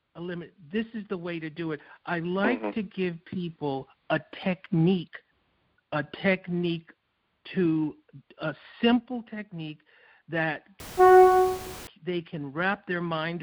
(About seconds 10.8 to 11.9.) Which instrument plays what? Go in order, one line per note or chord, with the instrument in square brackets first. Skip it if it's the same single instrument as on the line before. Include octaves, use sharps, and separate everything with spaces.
[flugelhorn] F#4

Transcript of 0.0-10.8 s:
eliminate? This is the way to do it. I like mm-hmm. to give people a technique, a technique to a simple technique that